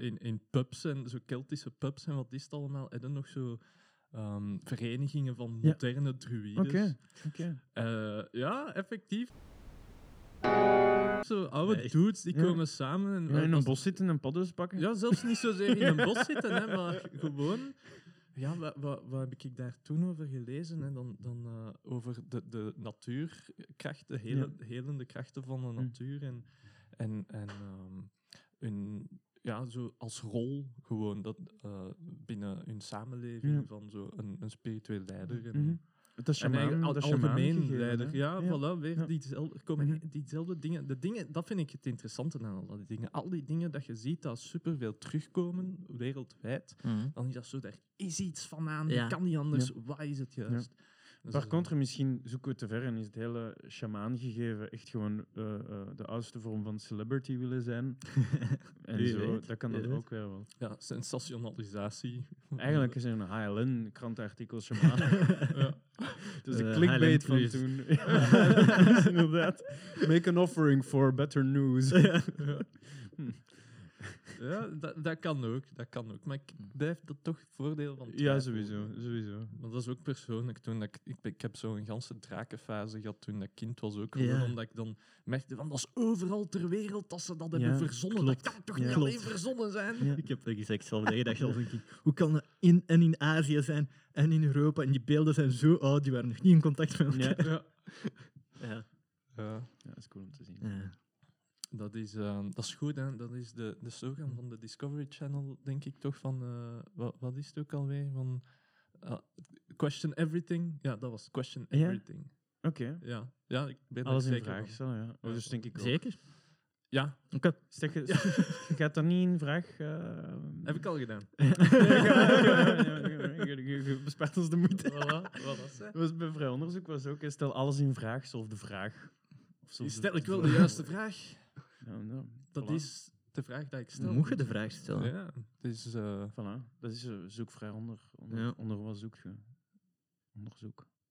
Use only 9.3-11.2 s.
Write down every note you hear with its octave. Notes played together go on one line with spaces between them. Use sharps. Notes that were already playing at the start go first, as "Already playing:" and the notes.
B2 G3 G#3 F#5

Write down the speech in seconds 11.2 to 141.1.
Zo oude Nee. dudes die Ja. komen samen. En, Ja, in een bos zitten en paddo's pakken? Ja, zelfs niet zozeer in een bos zitten, hè, maar gewoon. Ja, wat, wat, wat heb ik daar toen over gelezen? Hè? Dan, dan eh, over de, de natuurkrachten, de hele, helende krachten van de Hm. natuur. En, en, en ehm, hun, ja, zo als rol gewoon dat, eh, binnen hun samenleving Ja. van zo een, een spiritueel leider. En, Mhm. Dat is shaman, al- shaman algemeen leider. Ja, voilà, weer Ja. diezelfde, komen Mhm. diezelfde dingen. De dingen. Dat vind ik het interessante aan al die dingen. Al die dingen dat je ziet dat superveel terugkomen wereldwijd, Mhm. dan is dat zo, daar is iets van aan, Ja. kan niet anders. Wat is het juist? Dus Par contra, misschien zoeken we te ver en is het hele shamaan gegeven echt gewoon eh, eh, de oudste vorm van celebrity willen zijn. en zo, weet, dat kan dat weet. ook weer wel. Ja, sensationalisatie. Eigenlijk is er een HLN krantartikel shamaan. ja. Dus de Eh, clickbait van toen. Inderdaad. Make an offering for better news. ja dat, dat kan ook. Dat kan ook. Maar ik blijf dat toch voordeel van Ja, sowieso. sowieso. Maar dat is ook persoonlijk. Toen dat ik, ik, ik heb zo'n ganse drakenfase gehad toen dat kind was ook. Ja. Omdat ik dan merkte van dat is overal ter wereld dat ze dat hebben Ja, verzonnen. klopt. Dat kan toch Ja. niet Klopt. alleen verzonnen zijn? Ja. Ik heb dat gezegd zelf tegen dat je als een kind. Hoe kan dat in, en in Azië zijn en in Europa? En die beelden zijn zo oud, die waren nog niet in contact met elkaar. Ja. Ja. Ja. Ja. ja, dat is cool om te zien. Ja. Dat is, ehm, dat is goed, hè. Dat is de, de slogan van de Discovery Channel, denk ik toch, van... eh, wat, wat is het ook alweer? Van... ah, question everything. Ja, dat was question Ja? everything. Oké. Ja, ja ik ben Alles in zeker vraag stellen, ja. Oh, dus denk ik ook. Zeker? Ja, Oké. Je, je gaat dat niet in vraag... eh, heb ik al gedaan. Ja, ja, ja, ja, je- bespaart ons de moeite. Voilà, was het? Was bij vrij onderzoek was ook, stel alles in vraag, zelf de vraag. Of Stel ik wel de juiste vraag. Dat voilà. is de vraag die ik stel. Moet je de vraag stellen? Ja, het is... eh, Voilà, dat is eh, zoek vrij onder. Onder, Ja. onder wat zoek je? Onderzoek.